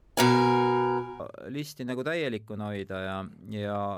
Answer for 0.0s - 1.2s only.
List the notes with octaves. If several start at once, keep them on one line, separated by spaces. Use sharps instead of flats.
B2 A#4 G#5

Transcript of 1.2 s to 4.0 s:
listi nagu täielikuna hoida ja, ja,